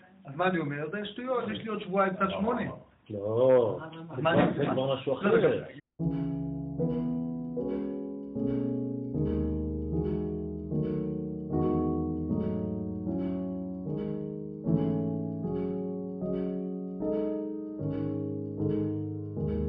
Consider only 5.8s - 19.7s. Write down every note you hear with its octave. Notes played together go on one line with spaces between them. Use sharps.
C#2 C#3 E3
E3 B3 E4 B4
G#3 C#4 F#4 B4
B2 A3 C#4 G#4
D#2 D#3 G#3 D#4 G#4
E3 G#3 D#4 F#4
D#3 F#3 A3
E2 D#3 G#3 D#4 F#4
G#2 F#3 A3 D#4
F#3 C#4 E4
D#3 G#3 D#4
G#2 E3 A3 C#4
F#3 C#4 G#4
F#3 C#4 G#4 D#5
G#3 D#4 A4 D#5
G#2 D#3 G#3 C#4
G#2 D#3 G#3 D#4 A4
D#2 D#3 G#3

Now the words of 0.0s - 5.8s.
אז מה אני אומר? זה שטויות, יש לי עוד שבועיים צד שמונה. לא, זה כבר משהו אחר.